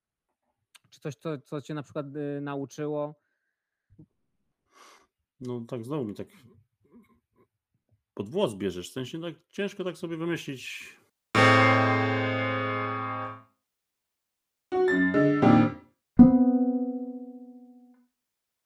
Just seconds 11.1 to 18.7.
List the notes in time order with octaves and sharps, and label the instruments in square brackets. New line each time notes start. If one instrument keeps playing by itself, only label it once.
[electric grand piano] A2 G#3 C4 C5
[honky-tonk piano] F#4
F#2 A6
D3 G#3
F2 A#2 D#3 D4 G4
[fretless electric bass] B3 C4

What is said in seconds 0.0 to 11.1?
Czy coś, co, co cię na przykład nauczyło? No tak, znowu mi tak pod włos bierzesz. W sensie tak ciężko tak sobie wymyślić